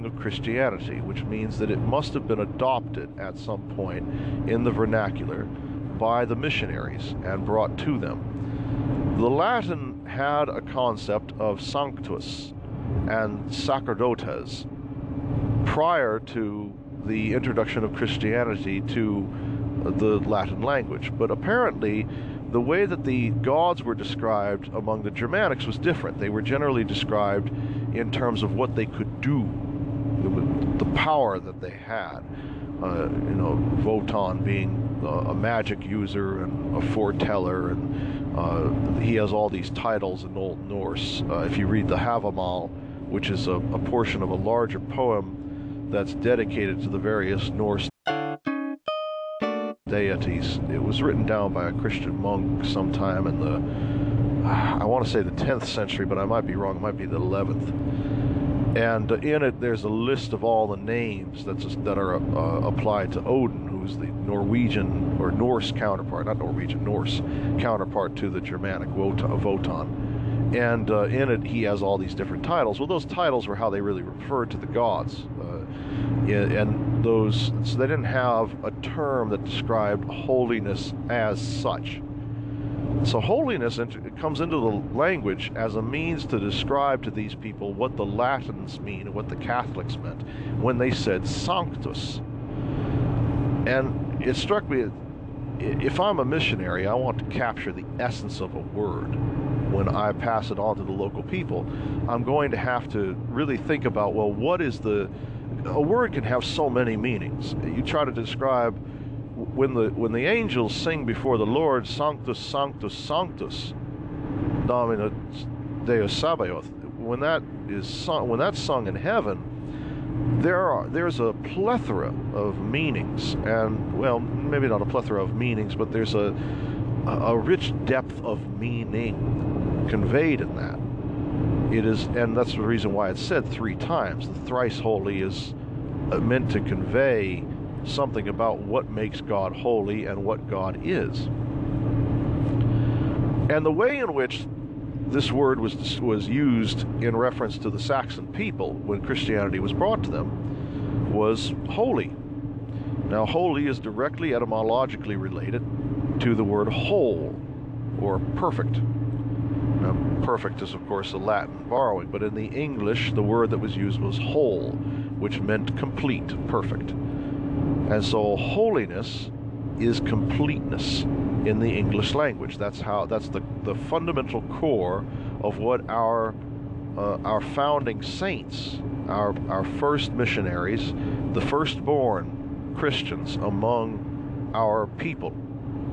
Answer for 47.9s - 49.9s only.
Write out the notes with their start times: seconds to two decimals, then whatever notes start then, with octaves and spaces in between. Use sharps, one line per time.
48.07 D3 E4 A4 C#5 F5 F#5
48.47 C#4 D#4
48.88 D#5
49.42 A3 A#3 D4 F#4 D5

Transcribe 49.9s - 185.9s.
deities, it was written down by a Christian monk sometime in the I want to say the 10th century, but I might be wrong. It might be the 11th. And in it, there's a list of all the names that's that are uh, applied to Odin, who's the Norwegian or Norse counterpart, not Norwegian, Norse counterpart to the Germanic Wotan. And uh, in it, he has all these different titles. Well, those titles were how they really referred to the gods. Uh, and those, so they didn't have a term that described holiness as such. So holiness comes into the language as a means to describe to these people what the Latins mean and what the Catholics meant when they said sanctus. And it struck me if I'm a missionary, I want to capture the essence of a word when I pass it on to the local people. I'm going to have to really think about well, what is the. A word can have so many meanings. You try to describe when the when the angels sing before the Lord, Sanctus, Sanctus, Sanctus, Dominus Deus Sabaoth, when that is sung, when that's sung in heaven, there are there's a plethora of meanings, and well, maybe not a plethora of meanings, but there's a a rich depth of meaning conveyed in that. It is, and that's the reason why it's said three times. The thrice holy is meant to convey something about what makes God holy and what God is. And the way in which this word was, was used in reference to the Saxon people when Christianity was brought to them was holy. Now, holy is directly etymologically related to the word whole or perfect. Now, perfect is, of course, a Latin borrowing, but in the English, the word that was used was whole, which meant complete, perfect. And so holiness is completeness in the English language. That's how that's the, the fundamental core of what our uh, our founding saints, our our first missionaries, the firstborn Christians among our people,